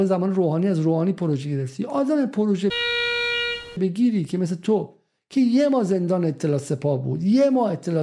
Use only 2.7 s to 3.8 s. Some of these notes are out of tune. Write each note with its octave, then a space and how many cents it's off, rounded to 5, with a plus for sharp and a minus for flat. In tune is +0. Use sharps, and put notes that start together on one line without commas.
A#4 +35